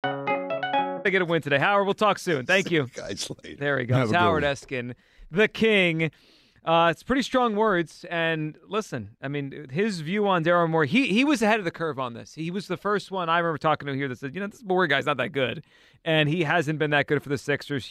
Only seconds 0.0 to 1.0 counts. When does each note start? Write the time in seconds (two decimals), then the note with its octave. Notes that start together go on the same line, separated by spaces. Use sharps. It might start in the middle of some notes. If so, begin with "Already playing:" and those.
0.04 C#3 F#5
0.27 F#3 G#4
0.30 C#4
0.50 C#3 E5
0.63 F#5
0.73 C#4 G#5
0.78 F#3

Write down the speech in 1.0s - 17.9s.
to get a win today. Howard, we'll talk soon. Thank you. guys later. There he Have goes, Howard. Eskin, the king. Uh, it's pretty strong words. And listen, I mean, his view on Daryl Morey, he he was ahead of the curve on this. He was the first one I remember talking to here that said, you know, this Morey guy's not that good. And he hasn't been that good for the Sixers.